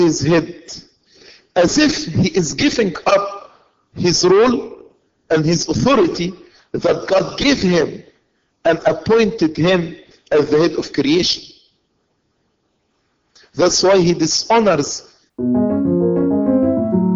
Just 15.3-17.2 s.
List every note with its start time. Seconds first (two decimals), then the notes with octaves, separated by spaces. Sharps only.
15.38 B2
15.54 G#3
15.70 C#4
15.85 F3
16.00 A#3
16.16 C#4
16.31 G#3
16.46 C4
16.62 E4
16.77 A2
16.92 F#3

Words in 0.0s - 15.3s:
his head as if he is giving up his role and his authority that God gave him and appointed him as the head of creation. That's why he dishonors